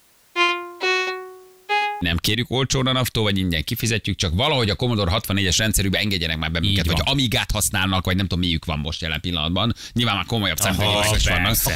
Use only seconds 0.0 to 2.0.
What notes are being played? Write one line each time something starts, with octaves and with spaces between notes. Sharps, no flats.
F4
F#4
G#4